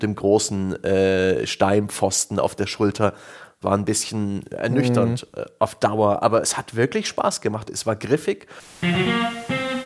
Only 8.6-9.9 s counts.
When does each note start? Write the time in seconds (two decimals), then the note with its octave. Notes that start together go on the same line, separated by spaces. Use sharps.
8.84 F3
8.95 F#3
9.07 A#3
9.51 C4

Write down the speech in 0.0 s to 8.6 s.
dem großen äh, Steinpfosten auf der Schulter war ein bisschen ernüchternd mhm. Äh, auf Dauer, aber es hat wirklich Spaß gemacht. Es war griffig